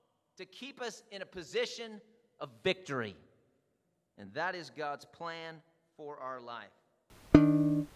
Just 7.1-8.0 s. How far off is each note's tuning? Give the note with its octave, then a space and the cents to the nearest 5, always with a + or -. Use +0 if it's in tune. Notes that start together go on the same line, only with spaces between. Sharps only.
D#3 +0 D4 +0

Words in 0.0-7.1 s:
to keep us in a position of victory. And that is God's plan for our life.